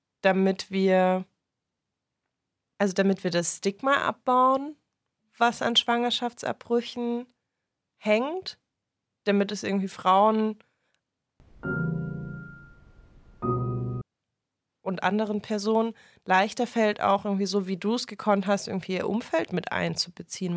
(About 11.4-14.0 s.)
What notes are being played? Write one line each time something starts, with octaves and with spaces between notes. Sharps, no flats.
E2 C#3 E3 G3 A#3 F6
C#2 B2 G3 D#6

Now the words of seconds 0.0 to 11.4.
damit wir, also damit wir das Stigma abbauen, was an Schwangerschaftsabbrüchen hängt, damit es irgendwie Frauen